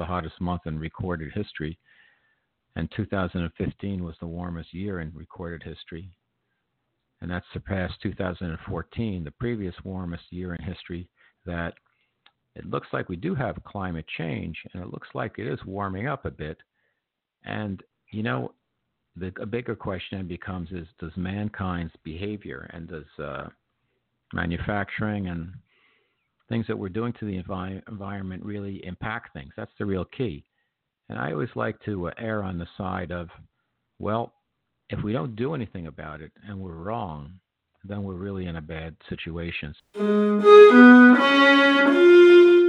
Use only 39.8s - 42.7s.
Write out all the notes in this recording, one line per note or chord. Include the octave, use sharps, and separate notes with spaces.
G#3
G#4
B3
C#4
F4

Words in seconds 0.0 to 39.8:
the hottest month in recorded history, and 2015 was the warmest year in recorded history. And that surpassed 2014, the previous warmest year in history. That it looks like we do have climate change, and it looks like it is warming up a bit. And, you know, the a bigger question becomes is does mankind's behavior and does uh, manufacturing and things that we're doing to the envi- environment really impact things. That's the real key. And I always like to uh, err on the side of, well, if we don't do anything about it and we're wrong, then we're really in a bad situation.